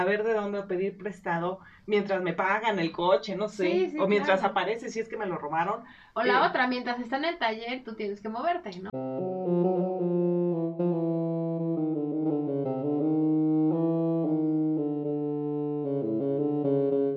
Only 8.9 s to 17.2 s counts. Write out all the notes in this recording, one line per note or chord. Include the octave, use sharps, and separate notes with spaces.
C3
F#3
F3
F#3
F3
F#3
F3
E3
F3
E3
E3
D#3
D3
D#3
D#3
D3
C#3
C3
D3
D#3
E3
D#3
D3
D3
C#3
A2
C#3
D3
C#3
C#3